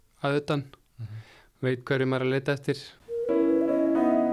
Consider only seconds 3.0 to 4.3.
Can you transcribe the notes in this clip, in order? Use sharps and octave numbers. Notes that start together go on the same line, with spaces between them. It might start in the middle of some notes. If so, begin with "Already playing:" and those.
A#4
B4
C#4 E4 A#4
B4
E5
C#4 E4 D#5
B3 D#4 E5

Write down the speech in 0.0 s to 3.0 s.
að utan. Mhm. veit hverju maður að leita eftir.